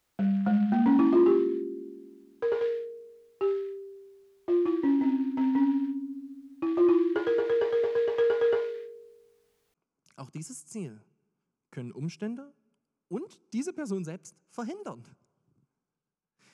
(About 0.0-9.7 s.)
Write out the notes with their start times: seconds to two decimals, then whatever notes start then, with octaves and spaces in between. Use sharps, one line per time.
0.19 G3
0.46 G#3
0.72 A#3
0.86 C#4
0.99 E4
1.13 F4
1.26 G4
2.42 A#4
2.52 G#4
2.61 A#4
3.41 G4
4.48 F4
4.66 E4
4.83 C#4
5.01 C4
5.37 C4
5.55 C#4
6.62 E4
6.77 F4
6.88 E4
7.16 G#4
7.27 A#4
7.38 G#4
7.50 A#4
7.61 G#4
7.73 A#4
7.84 G#4
7.95 A#4
8.08 G#4
8.18 A#4
8.30 G#4
8.41 A#4
8.53 G#4